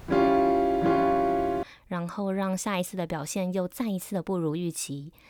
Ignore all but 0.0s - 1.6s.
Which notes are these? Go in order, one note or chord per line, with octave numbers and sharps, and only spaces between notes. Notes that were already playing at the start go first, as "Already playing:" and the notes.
E3 G3 C#4 F4
E3 G3 C#4 F4